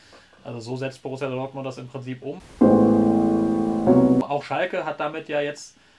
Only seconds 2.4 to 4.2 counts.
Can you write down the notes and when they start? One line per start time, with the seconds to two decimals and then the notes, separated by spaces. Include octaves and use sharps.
2.61 A1 A2 E3 G#3 B3 C5
3.86 C2 B2 F#3 B3 C#5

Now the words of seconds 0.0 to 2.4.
Also so setzt Borussia Dortmund das im Prinzip um.